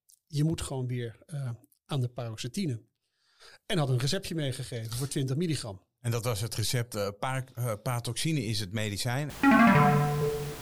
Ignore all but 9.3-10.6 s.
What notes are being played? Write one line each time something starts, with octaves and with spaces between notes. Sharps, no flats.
C#4
A3
A#3
G3
D3